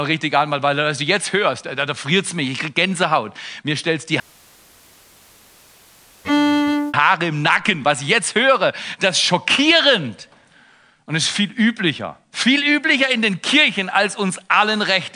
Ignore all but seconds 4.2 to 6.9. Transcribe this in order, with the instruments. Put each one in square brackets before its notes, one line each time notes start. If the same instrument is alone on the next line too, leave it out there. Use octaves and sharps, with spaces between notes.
[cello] D4